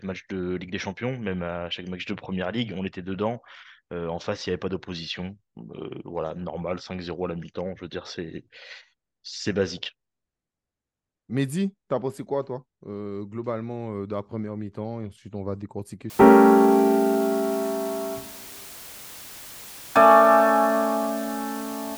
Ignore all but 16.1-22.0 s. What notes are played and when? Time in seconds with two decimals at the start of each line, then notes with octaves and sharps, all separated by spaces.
16.19 G3 A3 C#4 G4 A#4
19.96 A3 C#4 D5 G#5